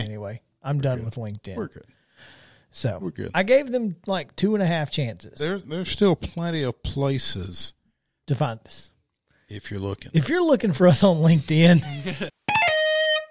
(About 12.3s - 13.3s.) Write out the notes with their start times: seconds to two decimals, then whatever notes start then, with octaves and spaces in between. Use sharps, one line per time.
12.49 G#5
12.56 A5
12.62 F5
12.68 D#5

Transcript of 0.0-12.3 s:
anyway. I'm done with LinkedIn. We're good. So We're good. I gave them like two and a half chances There's there's still plenty of places to find us. If you're looking. If you're looking for us on LinkedIn,